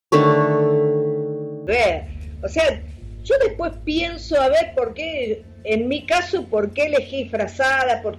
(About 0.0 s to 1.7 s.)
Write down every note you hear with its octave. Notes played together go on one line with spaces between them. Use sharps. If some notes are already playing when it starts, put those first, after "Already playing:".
D3 D#3 A3 C#5